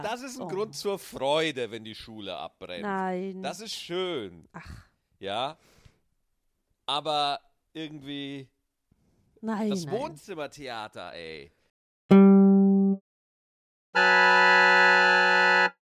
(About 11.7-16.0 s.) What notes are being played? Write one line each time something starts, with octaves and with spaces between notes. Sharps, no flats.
G3
F#3 B4 G#5 A5 B5 F6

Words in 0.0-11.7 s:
das ist ein Oh. Grund zur Freude, wenn die Schule abbrennt. Nein. Das ist schön. Ach, Ja. Aber irgendwie nein, das nein. Wohnzimmertheater, ey.